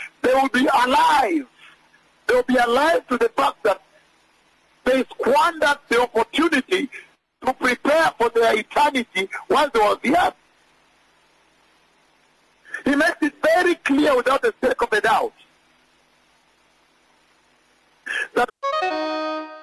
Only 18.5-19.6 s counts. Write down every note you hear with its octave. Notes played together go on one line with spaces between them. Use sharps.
C#5
D#5
F#4
D#4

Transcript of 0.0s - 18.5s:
they will be alive. They will be alive to the fact that they squandered the opportunity to prepare for their eternity while they were earth. He makes it very clear without a speck of a doubt that